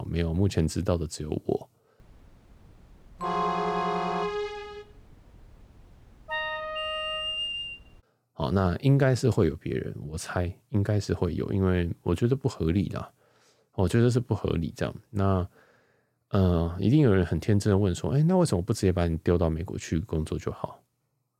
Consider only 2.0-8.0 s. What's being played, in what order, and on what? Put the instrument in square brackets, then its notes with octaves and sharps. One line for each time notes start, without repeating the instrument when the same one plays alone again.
[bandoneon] F3 F#3 [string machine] G#4 [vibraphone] C6
[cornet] D#5 [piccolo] A#5
[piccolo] F7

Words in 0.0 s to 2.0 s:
没有，目前知道的只有我。